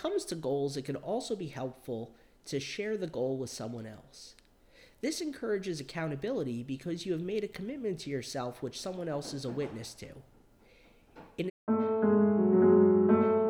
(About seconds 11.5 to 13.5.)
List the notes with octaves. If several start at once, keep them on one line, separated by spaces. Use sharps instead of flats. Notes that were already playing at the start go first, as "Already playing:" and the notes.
A3
G#3
F#3
F#3
G#3
A3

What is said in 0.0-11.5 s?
comes to goals, it can also be helpful to share the goal with someone else. This encourages accountability because you have made a commitment to yourself which someone else is a witness to. In